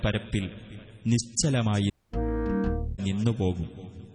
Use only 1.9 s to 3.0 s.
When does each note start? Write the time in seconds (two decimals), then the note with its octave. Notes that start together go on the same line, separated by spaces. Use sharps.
2.13 A1 A#3 D#4
2.46 G3 C#4
2.64 D1 D#3